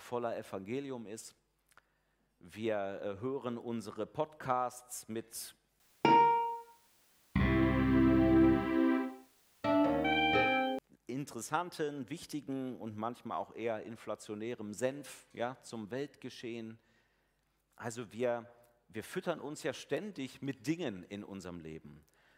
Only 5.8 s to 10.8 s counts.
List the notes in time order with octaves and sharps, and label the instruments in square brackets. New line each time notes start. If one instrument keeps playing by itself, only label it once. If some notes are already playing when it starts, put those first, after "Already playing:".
[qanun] A#4
[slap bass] C2 G#2 [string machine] C4 E4 G4
[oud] D4 [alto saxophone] E5
[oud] D#2 [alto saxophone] C#4
[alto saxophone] G5
[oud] C4 G#4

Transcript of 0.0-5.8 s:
voller Evangelium ist. Wir äh, hören unsere Podcasts mit